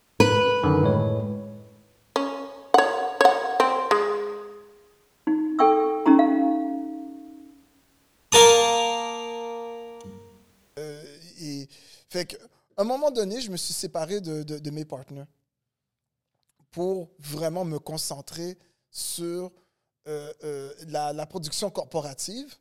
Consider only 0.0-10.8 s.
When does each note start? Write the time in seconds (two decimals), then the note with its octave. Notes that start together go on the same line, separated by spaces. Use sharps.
0.20 B4
0.63 F#2 D3 D#3
0.83 A2 G#3 C#5
2.16 C#4
2.74 C#5 F#5
3.21 C#5 F#5
3.60 C4
3.91 G#3
5.27 D#4
5.59 A4 G5 C#6 E6
6.06 C#4 D#4 G4 A#5
6.19 F5
8.32 A#3 A#4 A5 D#6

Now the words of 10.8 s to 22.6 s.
Et fait que, à un moment donné, je me suis séparé de- de mes partenaires pour vraiment me concentrer sur euh, euh, la, production corporative